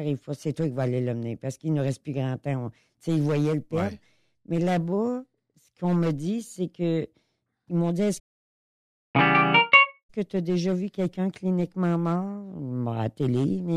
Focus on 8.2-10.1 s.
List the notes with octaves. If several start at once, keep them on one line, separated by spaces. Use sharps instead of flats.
C#3 E3 G3 B3
G4
A#4
C#5